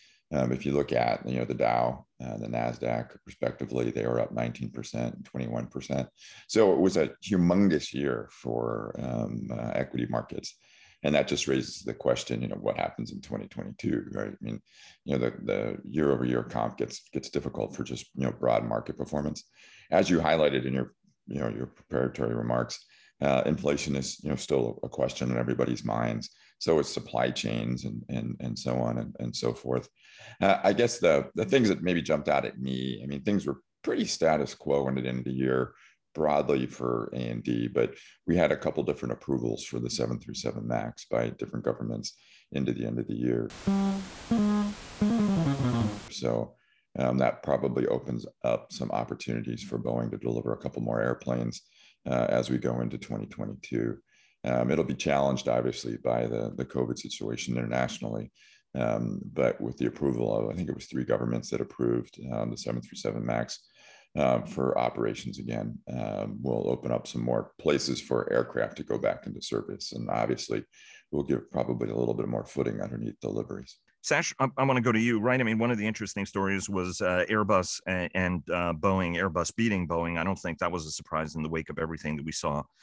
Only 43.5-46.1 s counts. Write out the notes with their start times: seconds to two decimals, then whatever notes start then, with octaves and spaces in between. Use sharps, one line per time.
43.67 G3
44.31 A#3
44.38 G#3
45.01 G#3
45.10 A#3
45.19 G#3
45.28 G3
45.37 E3
45.46 C#3
45.60 C#3
45.63 B2
45.73 A#2
45.81 G#2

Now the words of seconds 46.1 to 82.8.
So um, that probably opens up some opportunities for Boeing to deliver a couple more airplanes uh, as we go into 2022. Um, it'll be challenged, obviously, by the, the COVID situation internationally. Um, but with the approval of, I think it was three governments that approved um, the 737 MAX uh, for operations again, um, will open up some more places for aircraft to go back into service. And obviously, we'll give probably a little bit more footing underneath deliveries. Sash, I, I want to go to you, right? I mean, one of the interesting stories was uh, Airbus and, and uh, Boeing, Airbus beating Boeing. I don't think that was a surprise in the wake of everything that we saw